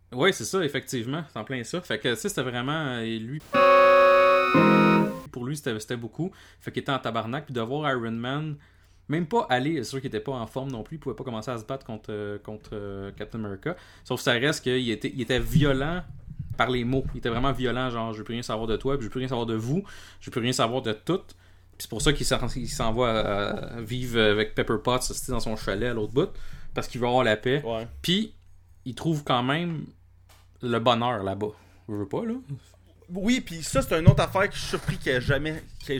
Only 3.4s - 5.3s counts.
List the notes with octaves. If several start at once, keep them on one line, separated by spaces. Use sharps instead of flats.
C4 F#4 C#5 D#6 E6
E3 G#3 C4 A#4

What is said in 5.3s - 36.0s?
pour lui c'était c'était beaucoup fait qu'il était en tabarnak puis de voir Iron Man même pas aller, c'est sûr qu'il était pas en forme non plus, il pouvait pas commencer à se battre contre, contre Captain America. Sauf que ça reste qu'il était, il était violent par les mots. Il était vraiment violent, genre je veux plus rien savoir de toi, puis je veux plus rien savoir de vous, je veux plus rien savoir de tout. Puis c'est pour ça qu'il s'en, va euh, vivre avec Pepper Potts c'était dans son chalet à l'autre bout. parce qu'il veut avoir la paix. Ouais. Puis, il trouve quand même le bonheur là-bas. Je veux pas, là. Oui, puis ça, c'est une autre affaire que je suis surpris qu'elle ait jamais, ait